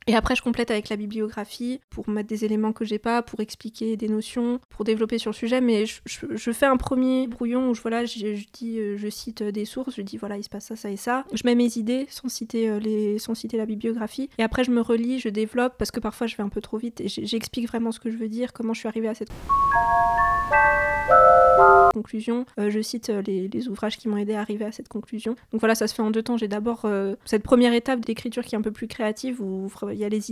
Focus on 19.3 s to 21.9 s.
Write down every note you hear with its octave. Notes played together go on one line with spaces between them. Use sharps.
C#6
F5 A#5 G#6
C#6 A6
D5 A5 D6 G6 B6 E7
C5 D5 D#5 F5 E6 F#6
G4 F5 A5 C6 D#6 F6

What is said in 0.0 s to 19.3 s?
Et après, je complète avec la bibliographie, pour mettre des éléments que j'ai pas, pour expliquer des notions, pour développer sur le sujet, mais je, fais un premier brouillon où je, voilà, je, je dis, euh, je cite des sources je dis voilà, il se passe ça, ça et ça. Je mets mes idées sans citer, euh, les, sans citer la bibliographie. Et après, je me relis, je développe, parce que parfois je vais un peu trop vite et j'explique vraiment ce que je veux dire, comment je suis arrivée à cette